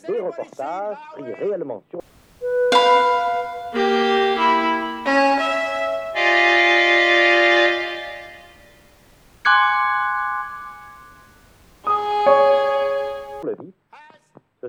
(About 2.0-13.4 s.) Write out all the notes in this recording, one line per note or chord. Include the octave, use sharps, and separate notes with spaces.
B4
F5 B5
A#3 G4
E4
C#4
E5
F4 G4 D5 D#5 F5 G#5
G#5 C6 D6 F#6 G#6 C#7
G#4 D#6
C#5